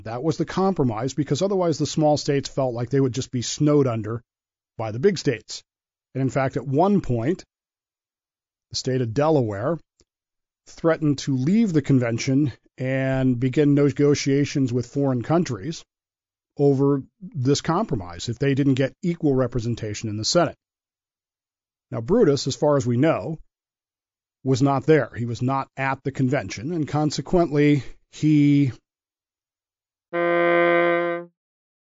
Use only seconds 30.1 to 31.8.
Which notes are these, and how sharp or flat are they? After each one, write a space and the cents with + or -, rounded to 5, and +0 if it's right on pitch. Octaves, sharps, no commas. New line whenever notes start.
F3 -25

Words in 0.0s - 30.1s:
That was the compromise because otherwise the small states felt like they would just be snowed under by the big states. And in fact, at one point, the state of Delaware threatened to leave the convention and begin negotiations with foreign countries over this compromise if they didn't get equal representation in the Senate. Now, Brutus, as far as we know, was not there. He was not at the convention, and consequently, he